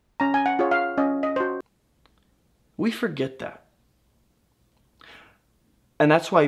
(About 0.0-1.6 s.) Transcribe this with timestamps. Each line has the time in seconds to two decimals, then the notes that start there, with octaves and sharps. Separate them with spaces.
0.20 C#4 A#5
0.34 G#5
0.46 F#5
0.59 F4 G#4 C#5
0.71 F5
0.98 C#4 D#5
1.23 D#5
1.36 F#4 C5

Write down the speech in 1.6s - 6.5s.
We forget that. And that's why